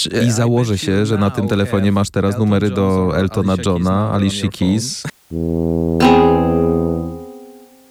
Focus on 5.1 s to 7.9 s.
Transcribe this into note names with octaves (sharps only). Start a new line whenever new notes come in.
E2
B3 C4 G#4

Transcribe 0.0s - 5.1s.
I założę się, że na tym telefonie masz teraz numery do Eltona Johna, Alicia Keys,